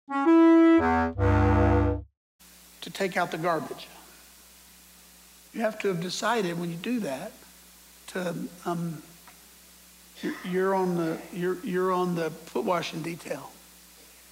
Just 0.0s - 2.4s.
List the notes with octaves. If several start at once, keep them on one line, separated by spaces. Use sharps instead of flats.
C#4
E4
E2
C#2 G2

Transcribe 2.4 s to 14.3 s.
to take out the garbage. You have to have decided when you do that to um, you're on the you're you're on the foot washing detail.